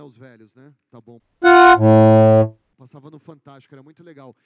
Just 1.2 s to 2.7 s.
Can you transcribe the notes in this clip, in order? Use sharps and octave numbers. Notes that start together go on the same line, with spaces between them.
F4 F#5
A2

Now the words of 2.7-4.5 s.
Passava no Fantástico, era muito legal.